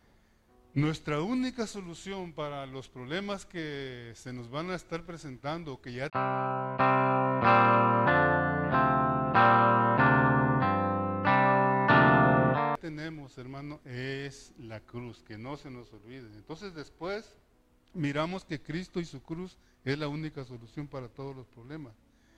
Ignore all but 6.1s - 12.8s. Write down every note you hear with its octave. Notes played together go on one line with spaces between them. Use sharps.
C3 G3 C4
C3 G3 C4
A#2 G3 C4
F2 D3 F3 D4
D2 C3 F3 C4
A#2 G3 C4
D2 C3 A#3 D4
G2 F3 C4
C3 G3 D4
D2 C3 F3 A#3 D4
D3 A#3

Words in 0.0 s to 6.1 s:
nuestra única solución para los problemas que se nos van a estar presentando, que ya